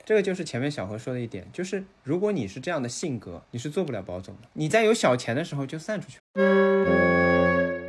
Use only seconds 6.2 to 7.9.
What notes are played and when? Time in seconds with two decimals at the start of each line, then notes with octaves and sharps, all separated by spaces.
6.38 G3 C#5
6.85 F2 C#5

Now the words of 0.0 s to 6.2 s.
这个就是前面小何说的一点，就是如果你是这样的性格，你是做不了宝总的。你在有小钱的时候就散出去了。